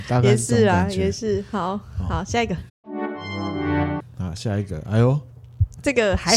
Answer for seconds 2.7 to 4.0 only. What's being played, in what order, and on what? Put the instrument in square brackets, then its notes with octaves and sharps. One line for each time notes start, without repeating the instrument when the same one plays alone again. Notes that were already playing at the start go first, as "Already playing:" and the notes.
[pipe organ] G#3 A3 D4 F#4
G2 E3 C6
F2 D3 D4 F#4 G4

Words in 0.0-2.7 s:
也是啊，也是。好好，下一个。